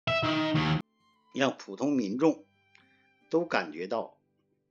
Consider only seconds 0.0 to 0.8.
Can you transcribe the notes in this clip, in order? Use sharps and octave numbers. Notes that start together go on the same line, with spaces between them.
E5
D#3
D#2